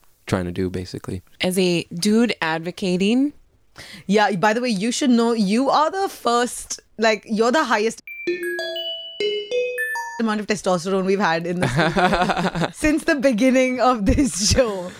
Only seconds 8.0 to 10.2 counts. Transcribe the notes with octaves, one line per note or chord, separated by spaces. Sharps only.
D7
F4
G#6
E5
F#7
G#4
B4
A6
A#5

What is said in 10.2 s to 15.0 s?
amount of testosterone we've had in the since the beginning of this show.